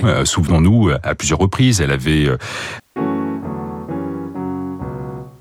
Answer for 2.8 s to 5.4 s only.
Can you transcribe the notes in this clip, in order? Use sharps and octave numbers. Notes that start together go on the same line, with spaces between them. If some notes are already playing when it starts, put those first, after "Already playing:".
F#2 E3 A3 C#4 F#4
E2 D3 F#3 A3
F#2 E3 G3 C#4
F#2 C#3 F#3
C#2 B2 F#3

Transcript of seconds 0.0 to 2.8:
Souvenons-nous, à plusieurs reprises, elle avait